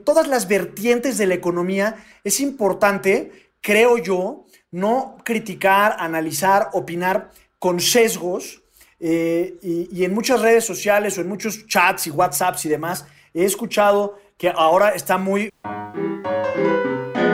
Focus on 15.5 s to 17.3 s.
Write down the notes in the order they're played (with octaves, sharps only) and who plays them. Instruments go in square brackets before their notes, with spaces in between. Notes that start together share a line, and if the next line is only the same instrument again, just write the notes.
[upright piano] G#2
E3 G3
G#2 C#5
C5
E3 G3
B4
C3
F3 G#3 B3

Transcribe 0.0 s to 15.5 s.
todas las vertientes de la economía es importante, creo yo, no criticar, analizar, opinar con sesgos. Eh, y, en muchas redes sociales o en muchos chats y WhatsApps y demás, he escuchado que ahora está muy,